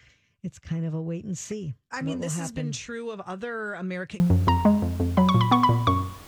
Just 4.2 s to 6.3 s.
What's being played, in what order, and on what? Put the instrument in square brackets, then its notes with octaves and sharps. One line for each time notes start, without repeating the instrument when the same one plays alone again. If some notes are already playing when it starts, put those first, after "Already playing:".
Already playing: [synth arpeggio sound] F3
F#2
F2 A#5
G#3
F2
F2
F#3 B5
C#6
A#2
B5
B3 C#6
B5
A#2
F#2 C#6